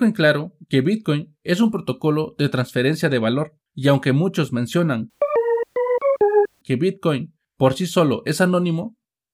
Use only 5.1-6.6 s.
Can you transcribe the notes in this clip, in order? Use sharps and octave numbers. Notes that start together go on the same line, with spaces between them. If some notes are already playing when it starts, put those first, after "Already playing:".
D5
A#4
B4
C#5
G#4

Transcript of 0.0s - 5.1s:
en claro que Bitcoin es un protocolo de transferencia de valor, y aunque muchos mencionan